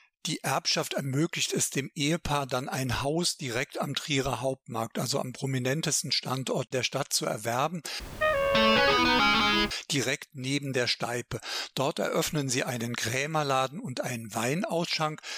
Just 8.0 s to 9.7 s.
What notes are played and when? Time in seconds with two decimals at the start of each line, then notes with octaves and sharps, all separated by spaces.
8.21 D#5
8.33 C#5
8.55 A3
8.76 C#4 B4
8.87 B3 G#4
8.98 E4
9.05 B3 D#4
9.19 G#3 C#4
9.35 A3
9.40 G#3 C#4
9.53 E4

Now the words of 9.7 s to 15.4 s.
direkt neben der Steipe. Dort eröffnen sie einen Krämerladen und einen Weinausschank,